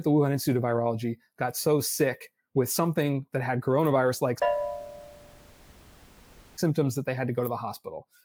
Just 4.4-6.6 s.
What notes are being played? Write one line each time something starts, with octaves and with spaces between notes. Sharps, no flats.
D5 D#5 F5 B5